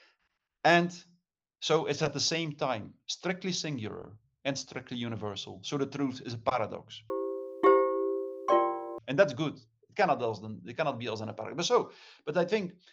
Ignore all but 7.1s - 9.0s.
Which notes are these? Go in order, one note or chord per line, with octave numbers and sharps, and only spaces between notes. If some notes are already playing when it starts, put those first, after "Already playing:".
Already playing: E4 G4 C5
E4 G4 C5
F4 A#4 D5 G5 C6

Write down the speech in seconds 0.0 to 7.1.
And so it's at the same time strictly singular and strictly universal. So the truth is a paradox.